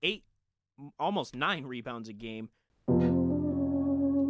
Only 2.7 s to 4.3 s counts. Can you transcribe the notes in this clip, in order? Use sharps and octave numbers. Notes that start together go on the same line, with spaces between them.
F2 C3 F3 B3
C4
D4
C#4